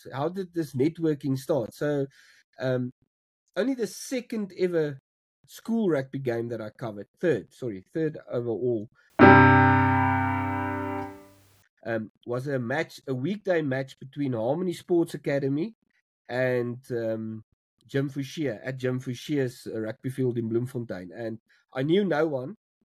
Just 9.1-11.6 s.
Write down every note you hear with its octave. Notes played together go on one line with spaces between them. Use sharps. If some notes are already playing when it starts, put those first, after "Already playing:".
G2 C3 G3